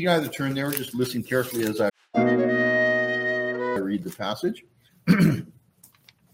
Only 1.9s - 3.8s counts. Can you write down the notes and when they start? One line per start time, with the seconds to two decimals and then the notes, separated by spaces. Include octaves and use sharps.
2.14 B2 A#3 D#4 F5
2.25 D#5
2.37 C#5
2.47 D#5
3.53 A#4
3.58 B4